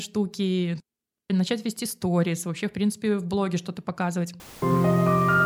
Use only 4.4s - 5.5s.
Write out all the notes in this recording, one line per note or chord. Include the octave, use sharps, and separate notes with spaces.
C3 F3 C6
D#5
D6
F6